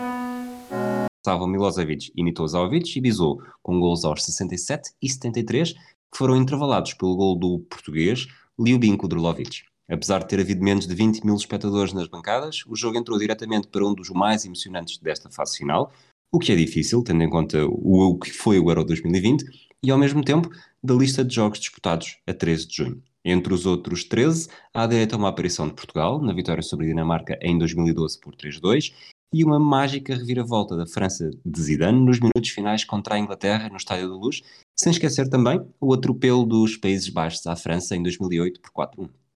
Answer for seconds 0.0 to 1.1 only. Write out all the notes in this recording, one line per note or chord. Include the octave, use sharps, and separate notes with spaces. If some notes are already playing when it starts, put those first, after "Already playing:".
Already playing: B3
B2 G#3 C#4 F#4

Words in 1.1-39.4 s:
Savo Milosevic imitou Zalvic e bisou com gols aos 67 e 73, que foram intervalados pelo gol do português Ljubin Kudrlovic. Apesar de ter havido menos de 20 mil espectadores nas bancadas, o jogo entrou diretamente para um dos mais emocionantes desta fase final, o que é difícil, tendo em conta o, o que foi o Euro 2020, e ao mesmo tempo da lista de jogos disputados a 13 de junho. Entre os outros 13, há direito a uma aparição de Portugal, na vitória sobre a Dinamarca em 2012 por 3-2, e uma mágica reviravolta da França de Zidane nos minutos finais contra a Inglaterra no Estádio da Luz, sem esquecer também o atropelo dos Países Baixos à França em 2008 por 4-1.